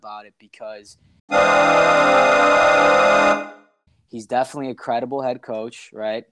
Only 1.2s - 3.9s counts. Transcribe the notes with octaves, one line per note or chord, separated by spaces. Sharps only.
E3 G#3 C4 D4 F5 D#6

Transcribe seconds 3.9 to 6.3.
he's definitely a credible head coach, right?